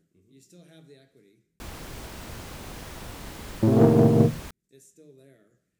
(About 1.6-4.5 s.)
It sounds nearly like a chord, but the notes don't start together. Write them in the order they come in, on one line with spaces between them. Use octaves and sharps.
A2 C3 A3 A#3 D#3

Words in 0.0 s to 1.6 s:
Mhm. You still have the equity.